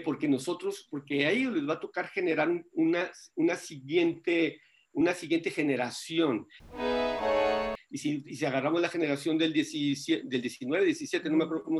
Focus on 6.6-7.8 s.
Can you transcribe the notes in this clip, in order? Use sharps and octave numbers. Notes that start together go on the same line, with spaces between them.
B3 D#4 G#4 B4 E5
A3 D#4 G#4 C#5 F#5